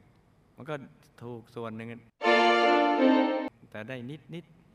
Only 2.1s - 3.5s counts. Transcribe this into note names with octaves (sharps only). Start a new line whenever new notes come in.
A#3 F4 A4 D5 F5
D4 F4 A4
C4 D#4 A4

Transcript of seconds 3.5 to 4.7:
แต่ได้นิดนิด